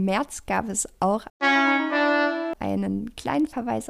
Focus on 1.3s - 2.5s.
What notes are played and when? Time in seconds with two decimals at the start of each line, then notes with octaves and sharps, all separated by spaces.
1.41 C#4 F4
1.54 E4
1.66 D#4
1.79 D#4
1.91 D4 E4